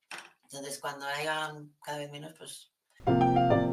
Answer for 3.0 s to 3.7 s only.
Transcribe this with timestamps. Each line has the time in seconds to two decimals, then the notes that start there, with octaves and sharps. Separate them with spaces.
3.07 C3 F3 A#3 F5
3.21 G5
3.36 F5
3.50 C3 F3 A#3 D5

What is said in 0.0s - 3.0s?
Entonces, cuando hayan cada vez menos, pues